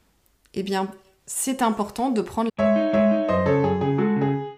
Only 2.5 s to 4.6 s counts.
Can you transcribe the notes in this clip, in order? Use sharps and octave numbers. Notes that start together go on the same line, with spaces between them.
G#3 C#5 E5
D#4
G#3 C#5 E5
D#4
F#2 C5 D#5
C#3 A4 C#5
F#2 G#4
C#3 G#4
G#3 F#4 A4
C#3
G#4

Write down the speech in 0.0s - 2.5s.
Eh bien, c'est important de prendre